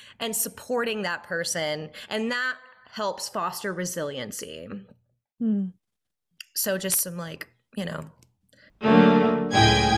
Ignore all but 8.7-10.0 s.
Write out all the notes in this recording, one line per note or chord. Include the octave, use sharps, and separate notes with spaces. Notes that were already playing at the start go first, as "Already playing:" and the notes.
D3 F#3 A3 A#3
C#2 A2 G#3 G5 G#5 G#6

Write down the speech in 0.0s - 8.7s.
and supporting that person. And that helps foster resiliency. Mm. So just some like, you know,